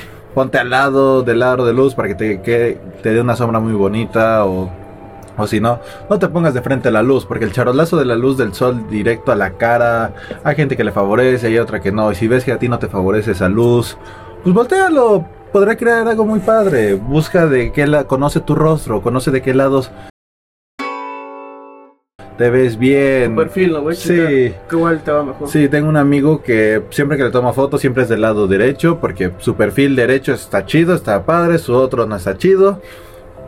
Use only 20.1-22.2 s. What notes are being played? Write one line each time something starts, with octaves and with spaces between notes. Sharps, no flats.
C#4 G4 A4 B4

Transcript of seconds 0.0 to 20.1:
ponte al lado del aro de luz para que te, que te dé una sombra muy bonita o, o si no no te pongas de frente a la luz porque el charolazo de la luz del sol directo a la cara hay gente que le favorece y otra que no y si ves que a ti no te favorece esa luz pues voltealo podrá crear algo muy padre busca de qué la conoce tu rostro conoce de qué lados